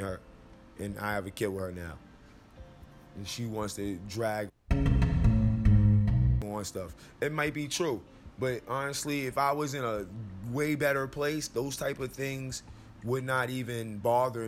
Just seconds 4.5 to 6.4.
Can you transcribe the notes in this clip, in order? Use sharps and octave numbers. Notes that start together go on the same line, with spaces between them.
C#3
C2
E2
A2
G#2
B1